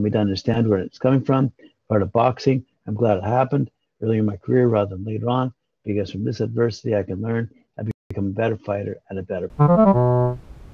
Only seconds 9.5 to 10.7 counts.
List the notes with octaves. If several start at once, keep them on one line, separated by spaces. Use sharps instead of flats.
D3
F3
A3
G3
B2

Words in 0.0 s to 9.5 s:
me to understand where it's coming from. Part of boxing. I'm glad it happened early in my career rather than later on, because from this adversity I can learn. I become a better fighter and a better